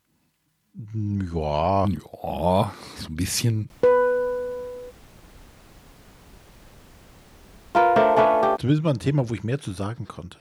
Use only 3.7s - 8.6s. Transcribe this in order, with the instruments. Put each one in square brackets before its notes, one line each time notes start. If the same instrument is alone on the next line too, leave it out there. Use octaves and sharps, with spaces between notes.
[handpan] B4
[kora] F4 A#4 B4
A3 D4 A#4 C5
A3 C#4 D4 B4
G4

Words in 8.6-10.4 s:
zumindest mal ein Thema, wo ich mehr zu sagen konnte.